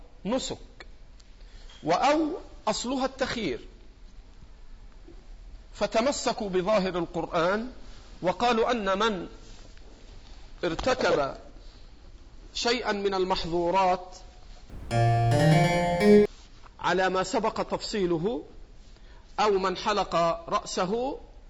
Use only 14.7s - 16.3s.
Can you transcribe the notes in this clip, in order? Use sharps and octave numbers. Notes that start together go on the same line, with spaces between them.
A#2
D3
D#3
F3
F3
G#3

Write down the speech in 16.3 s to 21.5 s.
على ما سبق تفصيله أو من حلق رأسه